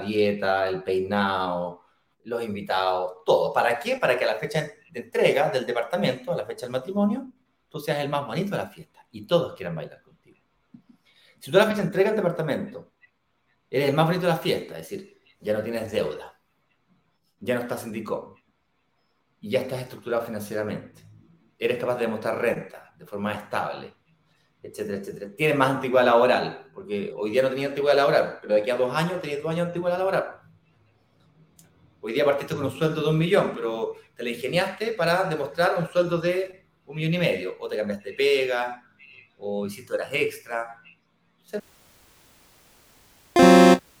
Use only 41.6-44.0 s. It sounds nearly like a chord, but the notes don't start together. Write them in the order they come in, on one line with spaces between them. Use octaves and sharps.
F4 C4 F#3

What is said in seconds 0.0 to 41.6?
dieta, el peinado, los invitados, todo. ¿Para qué? Para que a la fecha de entrega del departamento, a la fecha del matrimonio, tú seas el más bonito de la fiesta y todos quieran bailar contigo. Si tú a la fecha entrega el departamento, eres el más bonito de la fiesta, es decir, ya no tienes deuda, ya no estás en y ya estás estructurado financieramente, eres capaz de demostrar renta de forma estable, etcétera, etcétera. Tienes más antigüedad laboral, porque hoy día no tenías antigüedad laboral, pero de aquí a dos años tenías dos años de antigüedad laboral. Hoy día partiste con un sueldo de un millón, pero te la ingeniaste para demostrar un sueldo de un millón y medio, o te cambiaste de pega, o hiciste horas extra, sea